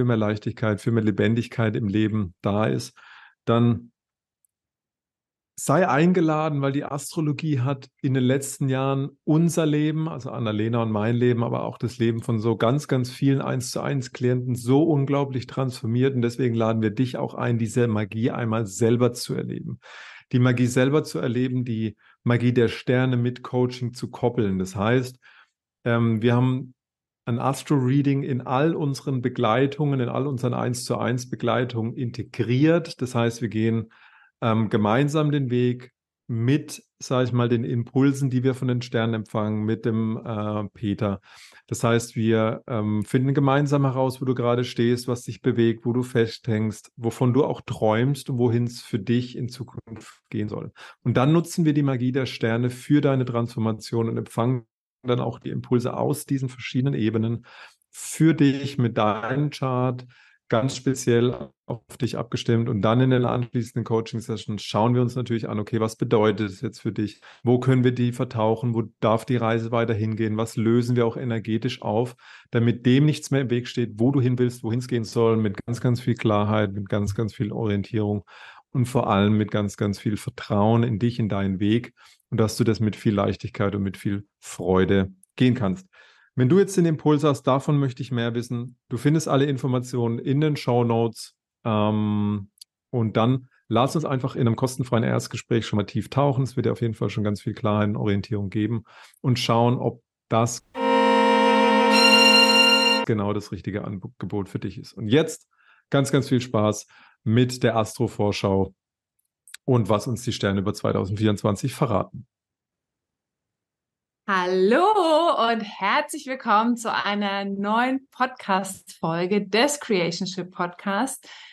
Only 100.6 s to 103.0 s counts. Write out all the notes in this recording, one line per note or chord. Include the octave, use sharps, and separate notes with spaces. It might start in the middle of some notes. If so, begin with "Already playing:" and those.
A3 C4 A#4
F6